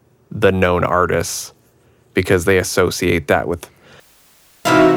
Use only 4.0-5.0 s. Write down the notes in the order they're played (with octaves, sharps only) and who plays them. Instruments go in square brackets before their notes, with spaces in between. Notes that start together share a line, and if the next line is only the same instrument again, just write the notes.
[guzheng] C3 E4 F5 [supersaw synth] E3 D#4 F#4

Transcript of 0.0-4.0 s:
the known artists because they associate that with